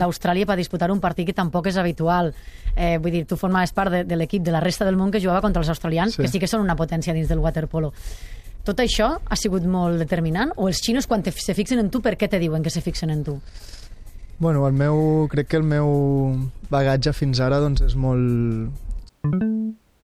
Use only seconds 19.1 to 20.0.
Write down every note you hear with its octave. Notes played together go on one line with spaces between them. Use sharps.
D3
F#3
A3